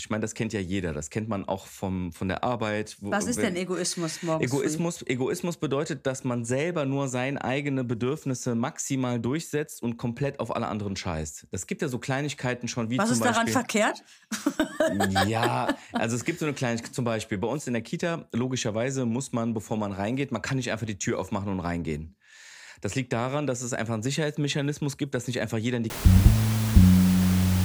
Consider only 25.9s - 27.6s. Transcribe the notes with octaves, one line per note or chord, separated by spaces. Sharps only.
F#2
G2
A2
F#2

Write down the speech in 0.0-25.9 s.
Ich meine, das kennt ja jeder. Das kennt man auch vom, von der Arbeit. Was ist denn Egoismus morgens? früh? Egoismus, Egoismus bedeutet, dass man selber nur seine eigenen Bedürfnisse maximal durchsetzt und komplett auf alle anderen scheißt. Das gibt ja so Kleinigkeiten schon wie Was zum ist daran Beispiel. verkehrt? Ja, also es gibt so eine Kleinigkeit, zum Beispiel bei uns in der Kita, logischerweise muss man, bevor man reingeht, man kann nicht einfach die Tür aufmachen und reingehen. Das liegt daran, dass es einfach einen Sicherheitsmechanismus gibt, dass nicht einfach jeder in die